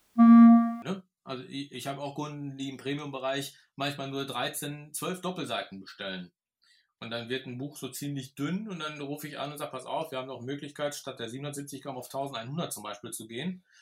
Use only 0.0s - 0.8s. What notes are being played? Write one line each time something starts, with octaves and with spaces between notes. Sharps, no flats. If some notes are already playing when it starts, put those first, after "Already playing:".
A#3